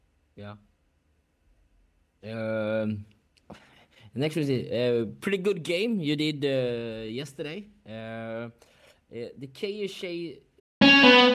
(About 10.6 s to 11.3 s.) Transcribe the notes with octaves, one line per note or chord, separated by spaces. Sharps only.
C#4
B3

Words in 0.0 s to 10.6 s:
Yeah. Um, next was a uh, pretty good game you did uh, yesterday. Uh, uh, the KSA,